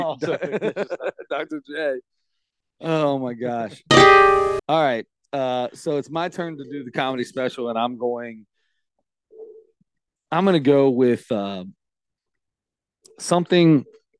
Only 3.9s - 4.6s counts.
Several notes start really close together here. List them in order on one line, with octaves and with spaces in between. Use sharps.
D#5 D5 G4 G#4